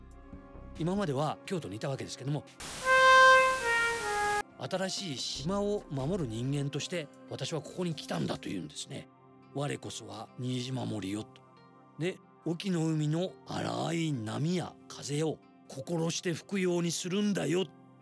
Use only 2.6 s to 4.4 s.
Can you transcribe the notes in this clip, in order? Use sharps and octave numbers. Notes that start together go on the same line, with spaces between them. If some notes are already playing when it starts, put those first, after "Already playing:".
C5
A#4
G#4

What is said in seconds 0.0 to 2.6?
今までは京都にいたわけですけども